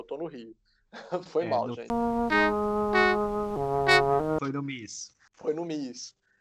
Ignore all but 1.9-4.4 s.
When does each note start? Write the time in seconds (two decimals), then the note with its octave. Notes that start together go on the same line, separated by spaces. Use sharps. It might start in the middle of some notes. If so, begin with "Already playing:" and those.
Already playing: A#3
2.30 G#3 D#4
2.94 F#4
3.56 C#3
3.88 F#4
4.19 D#3